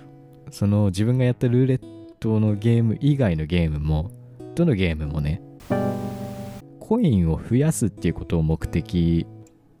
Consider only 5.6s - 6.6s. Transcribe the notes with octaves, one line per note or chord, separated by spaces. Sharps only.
G2 B2 G3 G#3 D5 G5